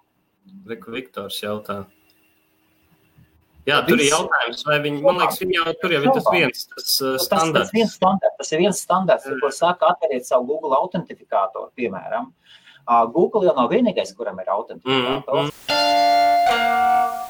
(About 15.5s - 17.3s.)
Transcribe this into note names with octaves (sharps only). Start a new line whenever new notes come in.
D4 F5
A#3 C4 F#5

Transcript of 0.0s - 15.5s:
Viktors jautā. Jā, tur ir jautājums, vai viņi, man liekas, viņi jau tur jau ir tas viens tas uh, standarts. Tas, tas, viens standarts, tas ir viens standarts, mm. kur saka atveriet savu Google autentifikātoru, piemēram. Google jau nav vienīgais, kuram ir autentifikātors.